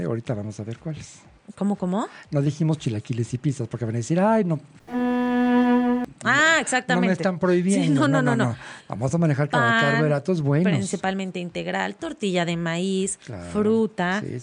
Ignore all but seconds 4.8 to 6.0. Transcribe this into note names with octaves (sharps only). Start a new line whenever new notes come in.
B3